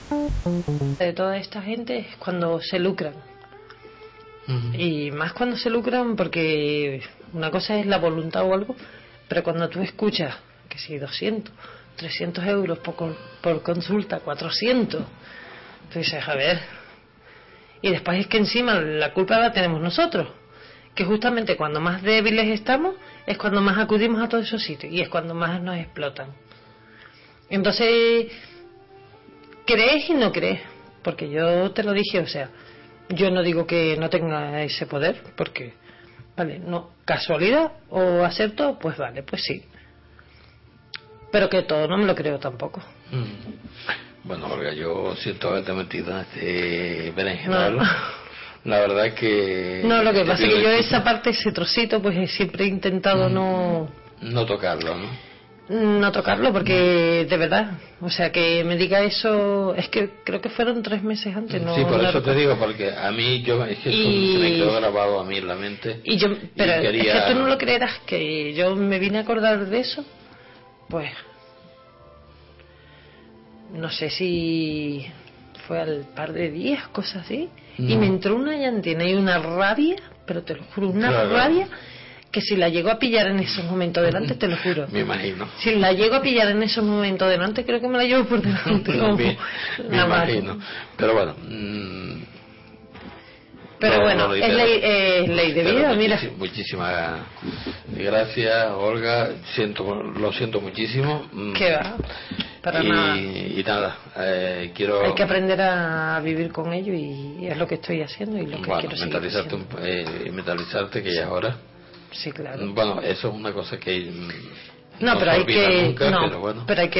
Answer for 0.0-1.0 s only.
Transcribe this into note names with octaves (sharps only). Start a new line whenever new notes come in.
D4
F#1
F3
D3
C#3